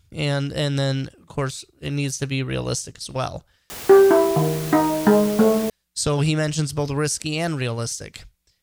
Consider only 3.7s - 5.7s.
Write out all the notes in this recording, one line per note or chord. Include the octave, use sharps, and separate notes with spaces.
G4
E4
D#3
D#4
G#3
A3